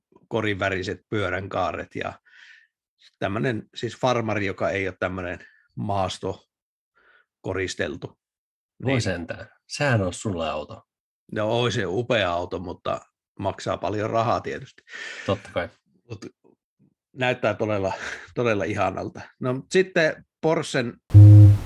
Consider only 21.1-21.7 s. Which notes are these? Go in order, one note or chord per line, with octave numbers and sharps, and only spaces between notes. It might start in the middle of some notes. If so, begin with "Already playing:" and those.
G#2